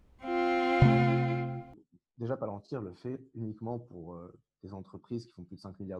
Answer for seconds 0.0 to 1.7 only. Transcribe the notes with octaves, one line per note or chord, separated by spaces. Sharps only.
C4 F4
C3 A3